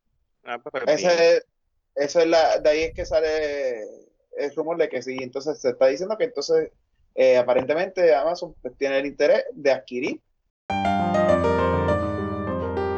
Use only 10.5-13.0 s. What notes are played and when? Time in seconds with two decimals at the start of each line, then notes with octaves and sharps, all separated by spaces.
10.70 G2 G5
10.85 G2 F5
10.99 F3
11.14 F3 D#5
11.28 F2 D5
11.44 G3 A#4
11.58 F2 C5
11.74 D3
11.88 G#2 D5
12.02 G#2
12.18 G3
12.32 G3
12.47 F2 C5
12.62 F3 A#4
12.77 G4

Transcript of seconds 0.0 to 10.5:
Ah, pues, bien. Ese es, eso es la, de ahí es que sale el rumor de que sí. Entonces se está diciendo que entonces eh, aparentemente Amazon pues, tiene el interés de adquirir